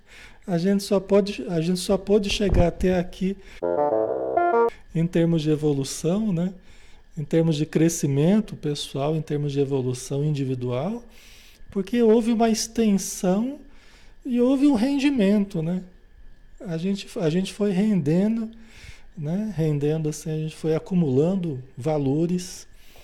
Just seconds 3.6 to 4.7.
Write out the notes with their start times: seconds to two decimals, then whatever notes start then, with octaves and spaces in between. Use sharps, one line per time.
3.62 F2
3.77 D3
3.91 A2
4.07 C2
4.37 F4
4.53 A#3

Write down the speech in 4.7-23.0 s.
em termos de evolução, né? em termos de crescimento pessoal, em termos de evolução individual, porque houve uma extensão e houve um rendimento, né? A gente, a gente foi rendendo, né? Rendendo assim, a gente foi acumulando valores,